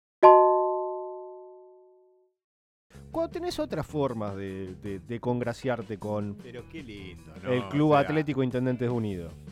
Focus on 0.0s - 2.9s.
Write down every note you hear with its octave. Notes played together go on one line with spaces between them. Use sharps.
F#4 D#5 A5 C6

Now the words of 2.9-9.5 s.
cuando tenés otras formas de, de- de congraciarte con Pero qué lindo, ¿no? el Club O sea, Atlético Intendentes Unidos.